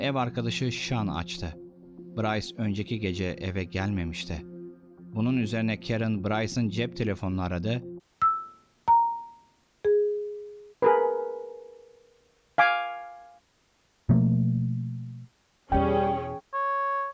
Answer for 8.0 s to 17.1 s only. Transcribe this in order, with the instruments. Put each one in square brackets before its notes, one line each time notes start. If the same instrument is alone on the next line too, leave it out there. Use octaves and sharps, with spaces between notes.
[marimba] E6
A#5
G#4
[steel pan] G#4 A#4 B4
F5 G#5 D6
[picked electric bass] B2 F3 A3 A#3
[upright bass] E2 B2 [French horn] G3 [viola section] C#4 G#4 [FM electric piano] G5
[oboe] C#5